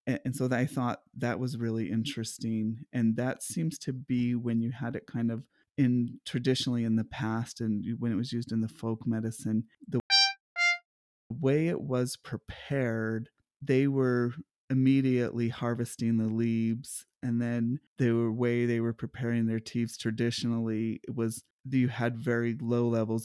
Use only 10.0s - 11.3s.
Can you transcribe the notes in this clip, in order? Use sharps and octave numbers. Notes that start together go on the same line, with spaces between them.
G5
F5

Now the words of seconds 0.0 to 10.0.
And, and so i thought that was really interesting and that seems to be when you had it kind of in traditionally in the past and when it was used in the folk medicine the